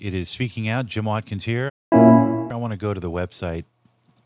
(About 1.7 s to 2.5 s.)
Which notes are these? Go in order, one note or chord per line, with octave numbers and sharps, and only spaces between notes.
A#2 A#3 C#4 E4